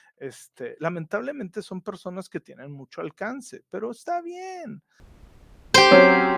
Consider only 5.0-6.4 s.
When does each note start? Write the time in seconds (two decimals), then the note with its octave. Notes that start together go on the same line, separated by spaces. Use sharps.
5.74 G4 C5
5.91 F#3 C4 C#4